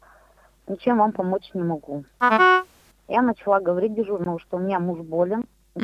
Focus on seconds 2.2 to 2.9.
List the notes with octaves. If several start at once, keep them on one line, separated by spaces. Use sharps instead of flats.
B3
A3
F#4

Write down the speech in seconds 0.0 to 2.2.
ничем вам помочь не могу.